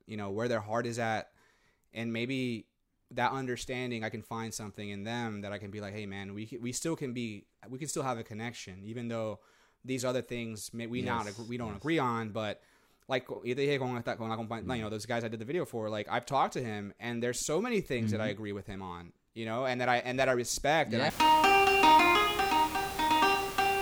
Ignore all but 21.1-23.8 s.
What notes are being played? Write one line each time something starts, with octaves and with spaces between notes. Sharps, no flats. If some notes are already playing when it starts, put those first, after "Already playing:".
D#4
G4
G4
D#4
F4
G#4
G4
D#4
G4
D#4
D#4
G4
G4